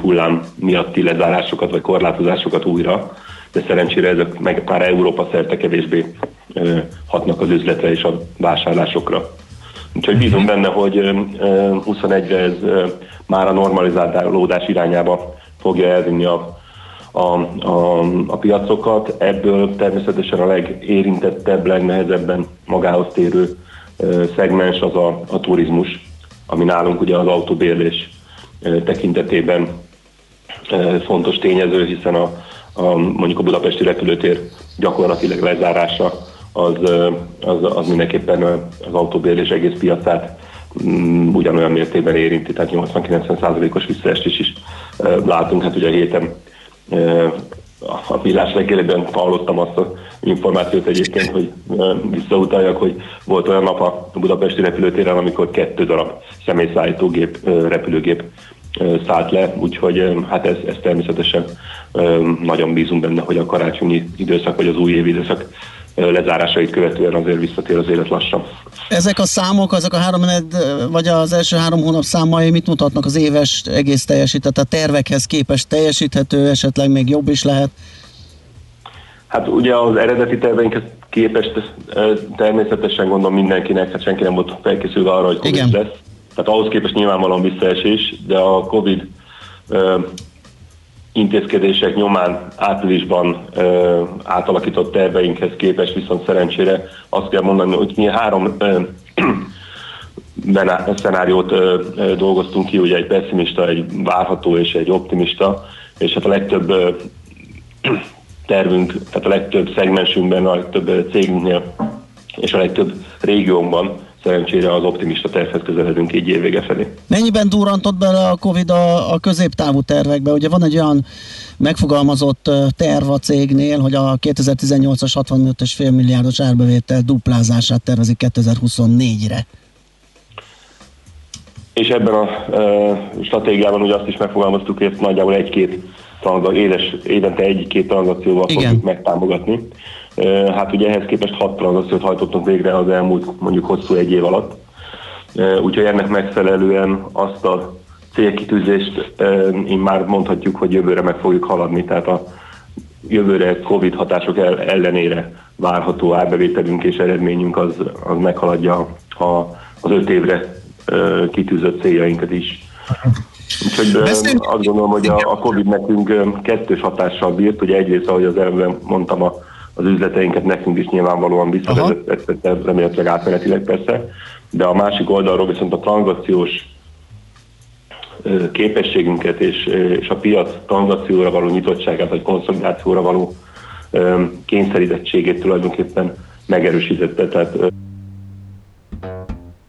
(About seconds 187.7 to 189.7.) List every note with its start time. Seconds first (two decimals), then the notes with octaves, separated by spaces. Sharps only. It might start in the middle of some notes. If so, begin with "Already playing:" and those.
Already playing: G2
188.92 F2
189.03 F#2
189.29 F2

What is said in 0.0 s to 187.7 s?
hullám miatti lezárásokat vagy korlátozásokat újra, de szerencsére ezek meg már Európa szerte kevésbé hatnak az üzletre és a vásárlásokra. Úgyhogy bízom benne, hogy 21-re ez már a normalizálódás irányába fogja elvinni a, a, a, a piacokat. Ebből természetesen a legérintettebb, legnehezebben magához térő szegmens az a, a turizmus, ami nálunk ugye az autóbérlés tekintetében fontos tényező, hiszen a, a, mondjuk a budapesti repülőtér gyakorlatilag lezárása az, az, az mindenképpen az autóbérlés egész piacát mm, ugyanolyan mértékben érinti, tehát 80-90%-os visszaestés is látunk. Hát ugye a héten a villás reggelében hallottam azt az információt egyébként, hogy visszautaljak, hogy volt olyan nap a budapesti repülőtéren, amikor kettő darab személyszállítógép, repülőgép szállt le, úgyhogy hát ez, ez természetesen nagyon bízunk benne, hogy a karácsonyi időszak vagy az új év időszak lezárásait követően azért visszatér az élet lassan. Ezek a számok, azok a három vagy az első három hónap számai mit mutatnak az éves egész teljesített, a tervekhez képest teljesíthető, esetleg még jobb is lehet? Hát ugye az eredeti terveinkhez képest természetesen gondolom mindenkinek, hát senki nem volt felkészülve arra, hogy Covid Igen. lesz. Tehát ahhoz képest nyilvánvalóan visszaesés, de a Covid intézkedések nyomán áprilisban ö, átalakított terveinkhez képest viszont szerencsére azt kell mondani, hogy mi három ö, szenáriót ö, ö, dolgoztunk ki, ugye egy pessimista, egy várható és egy optimista, és hát a legtöbb ö, tervünk, tehát a legtöbb szegmensünkben, a legtöbb cégünknél és a legtöbb régiónkban szerencsére az optimista tervhez közeledünk így évvége felé. Mennyiben durrantott bele a Covid a, a középtávú tervekbe? Ugye van egy olyan megfogalmazott terv a cégnél, hogy a 2018-as 65,5 milliárdos árbevétel duplázását tervezik 2024-re. És ebben a e, stratégiában ugye azt is megfogalmaztuk, hogy ezt nagyjából egy-két éves, évente egy-két tranzakcióval fogjuk megtámogatni. Hát ugye ehhez képest hat tranzakciót hajtottunk végre az elmúlt mondjuk hosszú egy év alatt. Úgyhogy ennek megfelelően azt a célkitűzést én már mondhatjuk, hogy jövőre meg fogjuk haladni, tehát a jövőre Covid hatások ellenére várható árbevételünk és eredményünk az, az meghaladja a, az öt évre kitűzött céljainkat is. Úgyhogy azt gondolom, hogy a, a Covid nekünk kettős hatással bírt, hogy egyrészt, ahogy az előbb mondtam, a az üzleteinket nekünk is nyilvánvalóan visszavezetett, remélhetőleg átmenetileg persze, de a másik oldalról viszont a tranzakciós képességünket és, és a piac tranzakcióra való nyitottságát, vagy konszolidációra való kényszerítettségét tulajdonképpen megerősítette. Tehát,